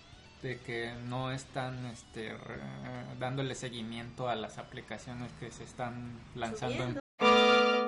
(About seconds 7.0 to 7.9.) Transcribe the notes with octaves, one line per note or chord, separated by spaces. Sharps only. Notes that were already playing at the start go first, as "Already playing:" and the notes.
A3 B3 A4 B4 D#5 D6 F6